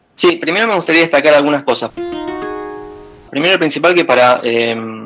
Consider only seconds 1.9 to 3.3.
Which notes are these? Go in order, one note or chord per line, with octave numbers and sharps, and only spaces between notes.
F4
D#4
F#4
G#4